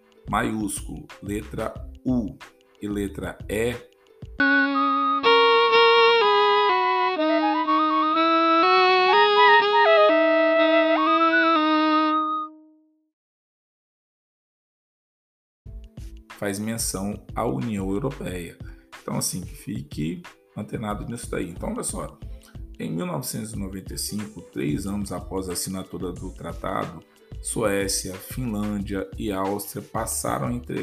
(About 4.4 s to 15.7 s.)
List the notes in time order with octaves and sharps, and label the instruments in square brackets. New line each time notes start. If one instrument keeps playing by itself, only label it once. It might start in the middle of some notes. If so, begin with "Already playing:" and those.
Already playing: [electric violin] C#4 [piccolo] F#6
[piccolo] D#6
[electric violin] A#4 [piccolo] C#6
[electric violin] A#4
[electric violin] G#4 [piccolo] B5
[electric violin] F#4
[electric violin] D#4 [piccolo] D#5
[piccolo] E5
G#5
B5
[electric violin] D#4 [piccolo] C#6
[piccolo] D#6
C#6
D#6
[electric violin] E4 [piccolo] E6
[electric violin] F#4
[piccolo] G#5
[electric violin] G#4 [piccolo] A#5
[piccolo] B5
A#5
[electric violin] G#4
[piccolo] A#5
E5
D#5
[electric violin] D#4 [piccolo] E5
[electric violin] D#4
[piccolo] C#6
[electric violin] E4 [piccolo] D#6
[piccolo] E6
F#6
E6
[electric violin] D#4 [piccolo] D#6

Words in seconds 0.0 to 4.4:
maiúsculo, letra U e letra E,